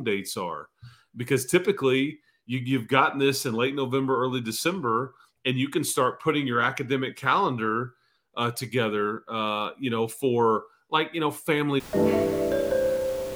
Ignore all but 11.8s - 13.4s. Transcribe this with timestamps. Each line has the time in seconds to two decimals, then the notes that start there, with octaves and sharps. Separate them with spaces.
11.93 G2 E3 A3 D#5
12.13 E5
12.33 D5
12.52 C#5
12.71 C5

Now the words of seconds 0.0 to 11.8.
dates are because typically you, you've gotten this in late November, early December, and you can start putting your academic calendar uh, together, uh, you know, for like you know family